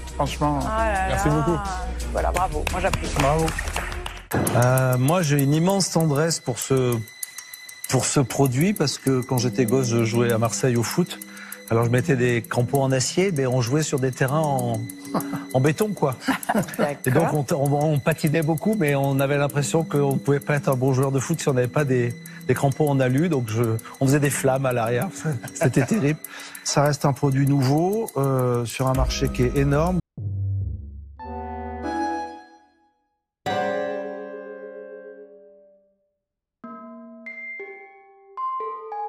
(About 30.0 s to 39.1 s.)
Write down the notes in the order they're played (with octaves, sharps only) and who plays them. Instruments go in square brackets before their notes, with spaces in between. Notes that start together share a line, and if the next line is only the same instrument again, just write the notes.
[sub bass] G2
C#2
[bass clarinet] D#2 [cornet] B3 [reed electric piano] A5
[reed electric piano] D4 E4 [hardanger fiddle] G#5
[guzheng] G3 [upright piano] C#4 C5 [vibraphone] G#4 [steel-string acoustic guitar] D5 F#5
[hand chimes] A#3
C7
G4
C6
A4
G#5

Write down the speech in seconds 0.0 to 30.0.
Franchement, Ah là merci là. beaucoup. Voilà, bravo. Moi, j'applaudis. Bravo. Euh, moi, j'ai une immense tendresse pour ce, pour ce produit parce que quand j'étais gosse, je jouais à Marseille au foot. Alors, je mettais des crampons en acier, mais on jouait sur des terrains en, en béton, quoi. Et donc, on, on- on patinait beaucoup, mais on avait l'impression qu'on ne pouvait pas être un bon joueur de foot si on n'avait pas des, des crampons en alu. Donc, je, on faisait des flammes à l'arrière. C'était terrible. Ça reste un produit nouveau euh, sur un marché qui est énorme.